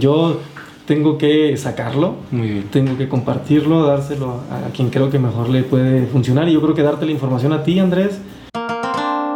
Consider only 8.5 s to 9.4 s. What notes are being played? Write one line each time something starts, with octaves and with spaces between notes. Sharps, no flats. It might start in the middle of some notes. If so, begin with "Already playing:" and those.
A#3
A#3
C4
C4 D4